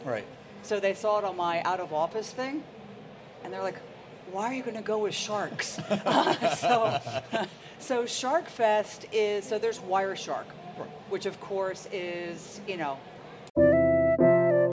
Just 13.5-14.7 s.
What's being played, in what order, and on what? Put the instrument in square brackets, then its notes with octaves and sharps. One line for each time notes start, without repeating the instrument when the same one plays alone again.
[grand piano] E2 C3 F3 C4 E4 [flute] D5
[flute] E5
[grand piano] C3 F3 C4 [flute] E5
[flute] D5